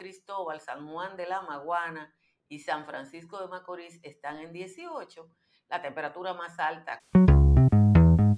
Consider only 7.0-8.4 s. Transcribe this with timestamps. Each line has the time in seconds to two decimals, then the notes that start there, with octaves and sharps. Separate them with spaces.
7.15 F#3
7.28 C#2
7.57 C3
7.72 G#2
7.95 E2
8.19 G#2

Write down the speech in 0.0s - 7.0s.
Cristóbal, San Juan de la Maguana y San Francisco de Macorís están en 18. La temperatura más alta,